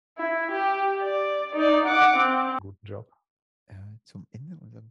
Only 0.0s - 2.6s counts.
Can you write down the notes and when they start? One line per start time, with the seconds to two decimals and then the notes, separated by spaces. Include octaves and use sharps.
0.18 E4
0.51 G4
1.02 D5
1.55 D#4 D5
1.85 F#5 D6
2.16 C4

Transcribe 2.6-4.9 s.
guten Job. Äh, zum Ende unserem